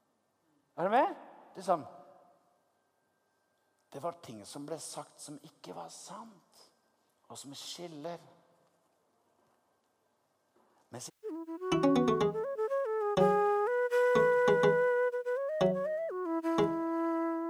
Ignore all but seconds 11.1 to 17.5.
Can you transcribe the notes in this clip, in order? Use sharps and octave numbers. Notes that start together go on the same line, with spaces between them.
A4
D#4
E4
E4
F#4
E4
C#4
B3
A3
G#3 G#4
A4
C#5
A4
C#5
A4
G#4
F#3 G#4
B4
B4
A3
G#3
G#3
B4
B4
C#5
D#5
F#3 E5
C#5
D#5
E5
F#4
E4
E4
G#3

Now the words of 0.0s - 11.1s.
Er du med? Liksom, det var ting som ble sagt som ikke var sant, og som skiller. Mens